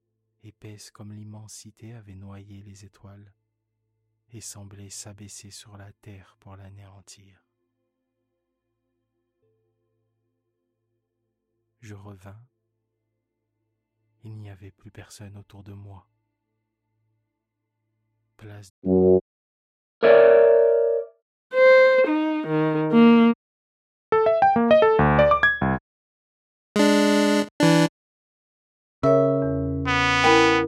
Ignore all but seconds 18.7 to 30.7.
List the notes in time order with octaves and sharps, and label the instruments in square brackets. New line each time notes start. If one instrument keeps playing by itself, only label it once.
[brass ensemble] F#2
[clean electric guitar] A#4 C#5 D5 E5
[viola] C5
D#4
D#3
A#3
[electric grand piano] A4
E5
G5
A#3
D#5
A4
D2
D5
D6
G#6
C2
[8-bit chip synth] G#3 D4
E3 D4
[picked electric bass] C#3 [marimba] A#4 C#5 [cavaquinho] E5
[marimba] E2
[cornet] B3
[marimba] E4 A#4 [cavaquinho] G5 G#5 B5